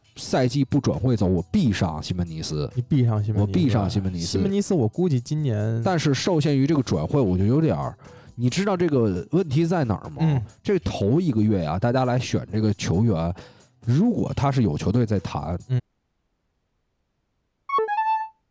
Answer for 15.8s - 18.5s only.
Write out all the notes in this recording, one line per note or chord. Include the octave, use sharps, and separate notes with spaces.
C#6
A4
G#5
A5